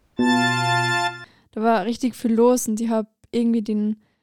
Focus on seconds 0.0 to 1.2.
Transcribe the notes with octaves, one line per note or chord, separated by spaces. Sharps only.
B2 F4 A5 A6